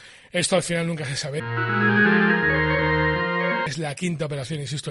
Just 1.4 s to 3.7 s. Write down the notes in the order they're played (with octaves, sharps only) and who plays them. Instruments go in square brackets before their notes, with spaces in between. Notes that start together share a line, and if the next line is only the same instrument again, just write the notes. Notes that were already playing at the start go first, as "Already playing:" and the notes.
Already playing: [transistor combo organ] A#2
E4 F#4
G#3
G#4
G4
F#4 G#4
F3 G4 A4
G#4 A#4
D#2
C#5
A#4 C5
C#5
D#2 A#4 C5
F3
C#5
A#3 C5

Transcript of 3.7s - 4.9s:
Es la quinta operación, insisto,